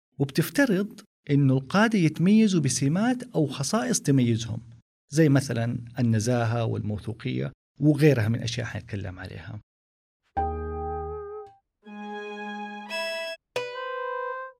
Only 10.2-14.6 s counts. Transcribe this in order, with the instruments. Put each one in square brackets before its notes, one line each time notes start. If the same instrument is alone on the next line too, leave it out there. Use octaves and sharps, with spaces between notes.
[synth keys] D#2 [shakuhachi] G#4 [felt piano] G5
[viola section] G#3 G#5
[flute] E5 [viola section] B5 [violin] G#6 E7
[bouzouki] B4
[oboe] C5